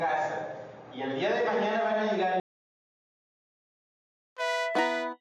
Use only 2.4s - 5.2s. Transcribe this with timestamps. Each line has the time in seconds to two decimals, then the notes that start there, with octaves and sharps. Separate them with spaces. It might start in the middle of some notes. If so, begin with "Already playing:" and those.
4.39 B4 E5
4.75 B3 E4 B4 A#5